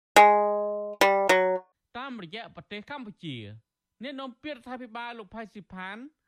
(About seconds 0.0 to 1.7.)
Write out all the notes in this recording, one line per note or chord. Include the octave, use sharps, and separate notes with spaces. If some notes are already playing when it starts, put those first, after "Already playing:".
G#3
G3
F#3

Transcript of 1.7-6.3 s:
តាមរយៈប្រទេសកម្ពុជាអ្នកនាំពាក្យរដ្ឋាភិបាលលោកផៃស៊ីផាន